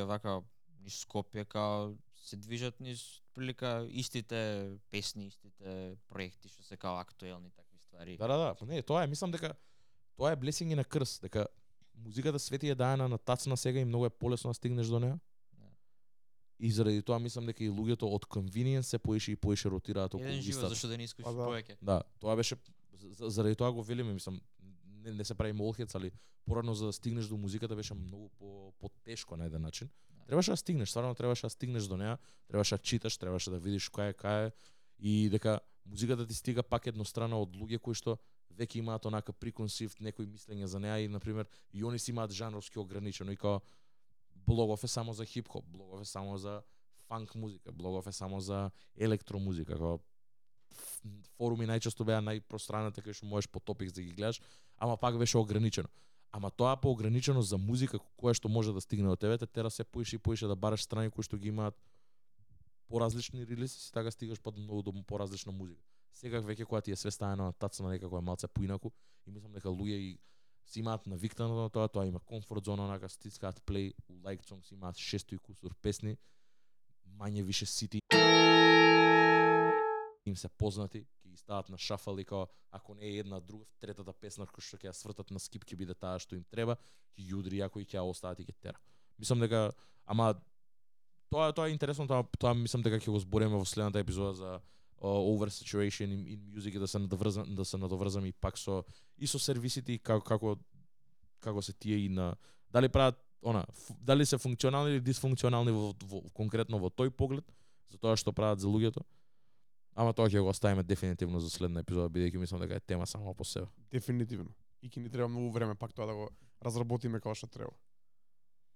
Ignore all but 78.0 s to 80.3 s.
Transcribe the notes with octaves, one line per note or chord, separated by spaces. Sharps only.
E3 A3 A#3 A4 A#4 G#5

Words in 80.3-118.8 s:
им се познати, ќе ги стават на шафал и као, ако не е една друга, третата песна кој што ќе ја свртат на скип ќе биде таа што им треба, ќе ја удри јако и ќе ја остават и ќе тера. Мислам дека ама тоа тоа е интересно, тоа тоа мислам дека ќе го збориме во следната епизода за uh, oversaturation in, in music да се надоврзам да се надоврзам и пак со и со сервисите и како како како се тие и на дали прават она дали се функционални или дисфункционални во, во, конкретно во тој поглед за тоа што прават за луѓето. Ама тоа ќе го оставиме дефинитивно за следна епизода бидејќи мислам дека е тема само по себе. Дефинитивно. И ќе ни треба многу време пак тоа да го разработиме како што треба.